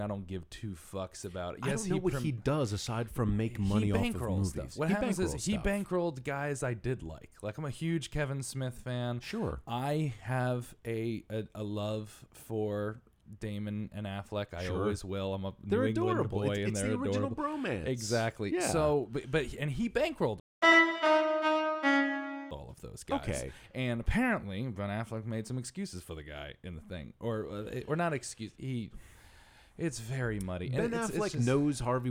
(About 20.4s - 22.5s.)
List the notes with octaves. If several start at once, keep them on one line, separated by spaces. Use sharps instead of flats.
E4
D#4
D#4
C#4